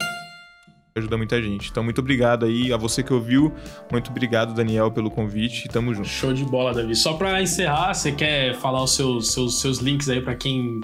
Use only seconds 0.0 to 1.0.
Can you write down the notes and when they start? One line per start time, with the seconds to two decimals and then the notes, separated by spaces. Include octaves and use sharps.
0.01 F5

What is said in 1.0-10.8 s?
ajuda muita gente. Então, muito obrigado aí a você que ouviu. Muito obrigado, Daniel, pelo convite. Tamo junto. Show de bola, Davi. Só para encerrar, você quer falar os seus, seus, seus links aí para quem,